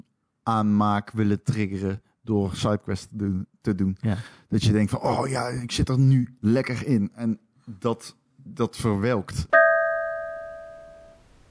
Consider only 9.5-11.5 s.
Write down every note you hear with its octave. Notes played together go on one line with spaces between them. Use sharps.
D5 E5 D#6 G6 G#6 A#6